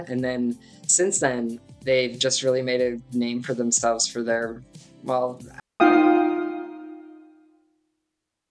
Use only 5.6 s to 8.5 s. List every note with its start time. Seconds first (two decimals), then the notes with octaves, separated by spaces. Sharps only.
5.80 D#4 F4 F5 G5 D#6